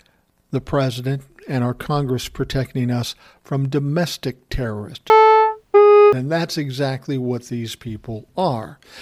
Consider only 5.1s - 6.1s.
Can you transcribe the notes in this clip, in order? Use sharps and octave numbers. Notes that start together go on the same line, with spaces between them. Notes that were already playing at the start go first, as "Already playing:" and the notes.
Already playing: A4
G#4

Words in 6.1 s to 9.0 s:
And that's exactly what these people are.